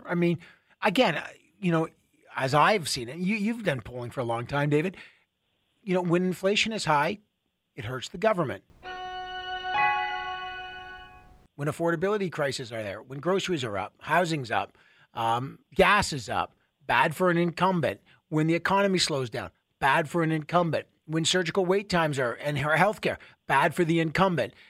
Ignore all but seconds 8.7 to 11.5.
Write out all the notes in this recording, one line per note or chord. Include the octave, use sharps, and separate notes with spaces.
F#4 F#6
G#5 C#6 B6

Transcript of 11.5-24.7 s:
When affordability crises are there, when groceries are up, housing's up, um, gas is up, bad for an incumbent. When the economy slows down, bad for an incumbent. When surgical wait times are and health care, bad for the incumbent.